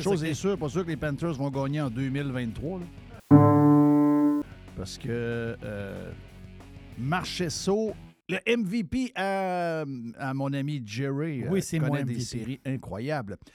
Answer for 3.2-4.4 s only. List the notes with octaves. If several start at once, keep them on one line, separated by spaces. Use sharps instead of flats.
D3